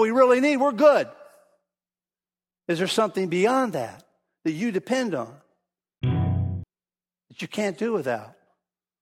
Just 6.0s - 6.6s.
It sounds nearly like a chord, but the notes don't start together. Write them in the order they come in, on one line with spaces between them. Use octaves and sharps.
B2 F#2 E3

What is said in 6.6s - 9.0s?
that you can't do without?